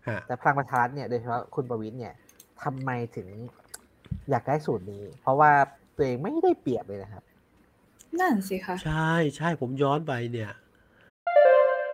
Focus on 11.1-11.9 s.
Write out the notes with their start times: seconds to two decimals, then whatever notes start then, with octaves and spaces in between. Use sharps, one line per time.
11.27 F5
11.36 D5
11.45 C5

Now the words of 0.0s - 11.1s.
แต่พลังประชารัฐเนี่ยโดยเฉพาะคุณประวิทย์เนี่ยทำไมถึงอยากได้สูตรนี้ เพราะว่าตัวเองไม่ได้เปรียบเลยนะครับนั่นสิคะใช่ใช่ผมย้อนไปเนี่ย